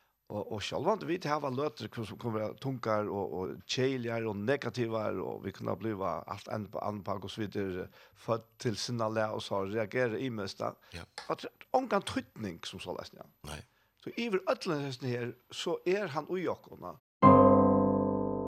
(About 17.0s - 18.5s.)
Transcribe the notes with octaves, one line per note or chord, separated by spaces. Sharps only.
G1 C4 C6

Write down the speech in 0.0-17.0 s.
Og, og själva vi det här var löter som kommer att tunkar og och tjejligare negativar og vi kunne bliva alt enn på anpack og så videre, født til sinna le og så reagere i mesta. Ja. Att ongan tøytning som så läst ja. Nei. Så iver ödlen hesten her, så er han ujakorna.